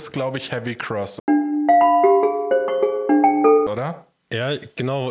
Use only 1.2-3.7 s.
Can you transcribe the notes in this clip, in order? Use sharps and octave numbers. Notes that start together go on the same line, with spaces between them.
D4
F5
B5
G4
G#4
C5
C#6
G#4
D4
G5
A4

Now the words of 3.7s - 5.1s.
oder? Ja, genau,